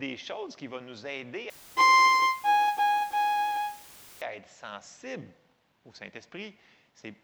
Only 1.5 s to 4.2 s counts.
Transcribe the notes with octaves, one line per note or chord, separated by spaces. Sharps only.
C6
G#5
G#5
G#5